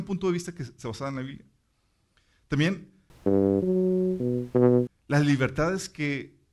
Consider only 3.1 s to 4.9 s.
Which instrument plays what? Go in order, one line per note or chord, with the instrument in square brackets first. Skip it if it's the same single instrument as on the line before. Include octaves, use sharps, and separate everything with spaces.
[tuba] G2
F#3
B2
B2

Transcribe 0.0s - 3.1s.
punto de vista que se basaba en la Biblia. También